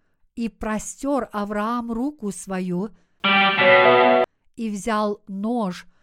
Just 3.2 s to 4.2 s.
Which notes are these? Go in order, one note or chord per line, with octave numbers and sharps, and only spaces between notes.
G3 G4 D7
B2 C#5 B6
B4 E5 F#5